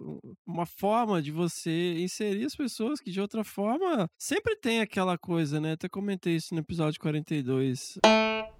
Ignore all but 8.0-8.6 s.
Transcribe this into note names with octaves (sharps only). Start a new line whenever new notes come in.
A3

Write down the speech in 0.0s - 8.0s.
uma forma de você inserir as pessoas que de outra forma sempre tem aquela coisa, né? Até comentei isso no episódio 42.